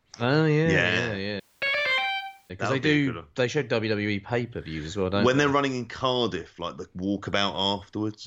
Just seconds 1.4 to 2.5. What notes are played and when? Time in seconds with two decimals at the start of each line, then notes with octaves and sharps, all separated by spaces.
1.63 C#5
1.74 D5
1.86 C5
1.98 G5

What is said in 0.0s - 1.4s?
Oh yeah, Yeah, yeah, yeah.